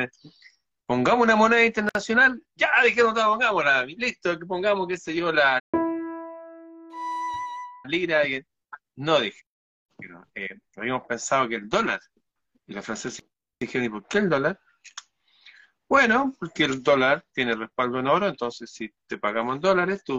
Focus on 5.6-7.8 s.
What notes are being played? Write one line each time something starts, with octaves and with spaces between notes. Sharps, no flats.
E4
B5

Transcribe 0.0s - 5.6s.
en- Pongamos una moneda internacional, ya dijeron, "Ya, pongámosla, listo, que pongamos, qué sé yo, la